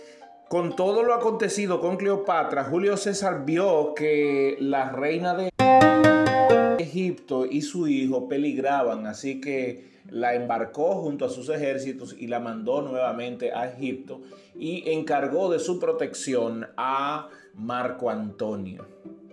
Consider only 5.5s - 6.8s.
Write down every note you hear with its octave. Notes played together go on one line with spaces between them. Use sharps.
C4
D#4
D#4
C4
A#3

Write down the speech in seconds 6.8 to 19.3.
Egipto y su hijo peligraban, así que la embarcó junto a sus ejércitos y la mandó nuevamente a Egipto y encargó de su protección a Marco Antonio.